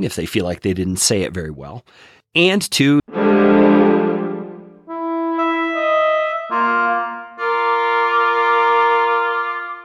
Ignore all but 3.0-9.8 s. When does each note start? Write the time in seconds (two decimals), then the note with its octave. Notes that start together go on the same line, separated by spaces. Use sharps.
3.13 D3 F3 G3 G#3 D4 G4
4.88 E4
5.38 E5
5.76 D#5
6.51 A#3 F4
7.39 F4 A#4 D6